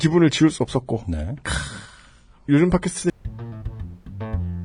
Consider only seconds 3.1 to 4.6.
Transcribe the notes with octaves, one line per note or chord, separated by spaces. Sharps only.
A2
A#2
A2
A2
F2
G2
A2
F2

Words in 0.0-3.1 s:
기분을 지울 수 없었고 네. 요즘 팟캐스트